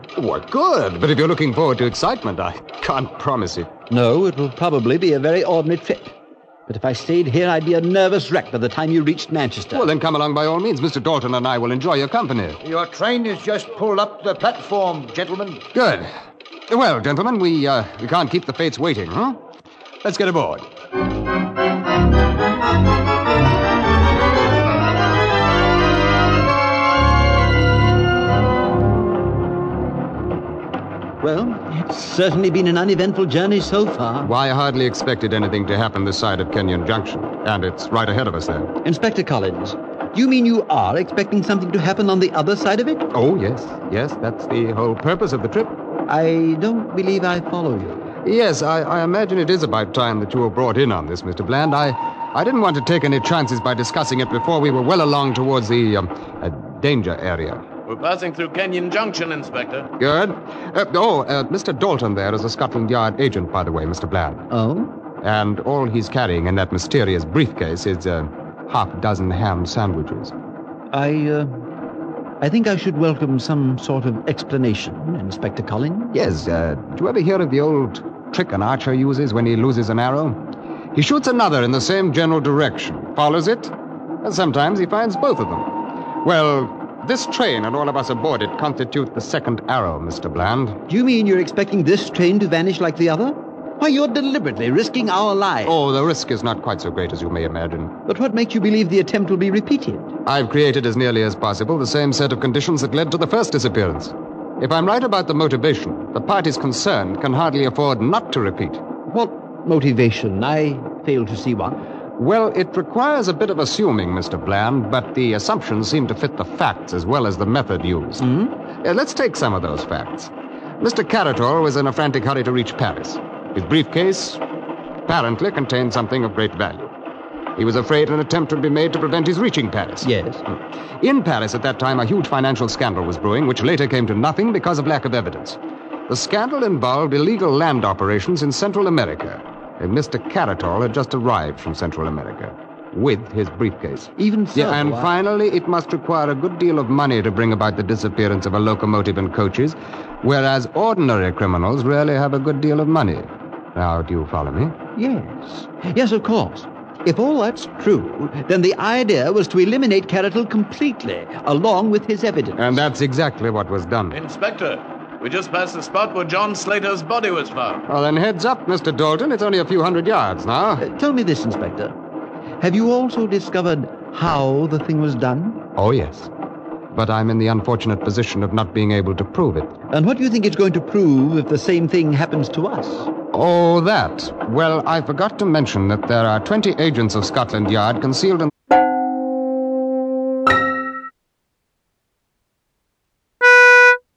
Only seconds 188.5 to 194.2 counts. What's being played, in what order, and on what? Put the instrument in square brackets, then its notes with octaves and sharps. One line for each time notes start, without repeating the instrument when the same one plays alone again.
[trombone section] C4 [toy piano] D#4 C5 F#5
[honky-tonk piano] E6 A#6
[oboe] B4